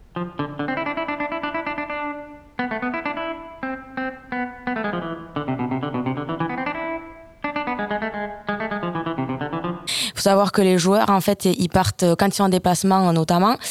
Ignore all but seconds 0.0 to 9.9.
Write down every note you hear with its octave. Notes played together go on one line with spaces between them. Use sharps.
F3
D3
D3
C4
E4
D4
E4
D4
D4
E4
D4
E4
D4
D4
D4
B3
A3
B3
E4
D4
E4
C4
C4
B3
B3
A3
G#3
F3
E3
D3
C3
B2
C3
D3
B2
C3
D3
E3
E3
B3
C4
D4
E4
D4
D4
B3
G#3
G#3
A3
G#3
G#3
A3
G#3
F3
E3
E3
C3
C3
D3
E3
F3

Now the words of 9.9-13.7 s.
Il faut savoir que les joueurs, en fait, ils partent, quand ils sont en déplacement notamment,